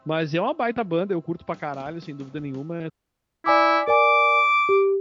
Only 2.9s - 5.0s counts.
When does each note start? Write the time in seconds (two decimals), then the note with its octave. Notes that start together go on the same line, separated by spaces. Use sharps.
3.46 E4 D5 G#5 D6
3.87 A#4 D5 G#5 D6
4.69 G4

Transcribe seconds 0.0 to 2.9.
Mas é uma baita banda, eu curto pra caralho, sem dúvida nenhuma.